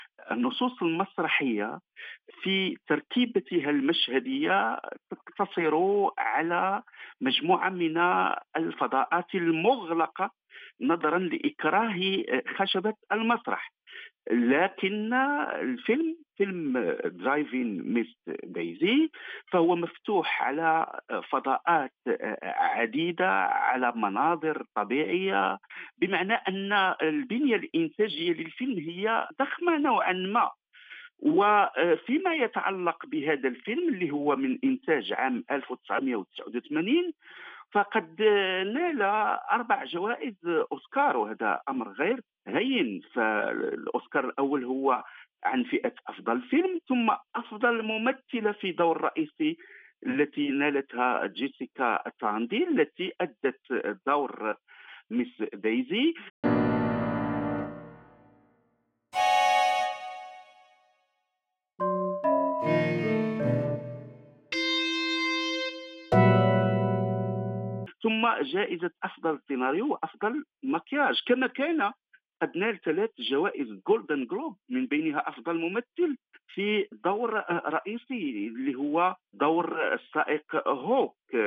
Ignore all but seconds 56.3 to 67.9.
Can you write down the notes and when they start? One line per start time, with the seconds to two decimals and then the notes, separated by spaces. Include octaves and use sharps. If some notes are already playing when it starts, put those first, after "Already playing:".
56.44 A1 B2 A#3 D4
59.14 C#5 D#5 F#5 G#5
61.80 F#3 D5 C6
62.24 C#4 D#5 E5 B5
62.62 A#2 D#3 F3 D#4
63.03 A3 A4
63.40 E2 B2 D3 D5
64.53 E4 C5
66.12 A#2 F#3 G3 B4 E5 F#5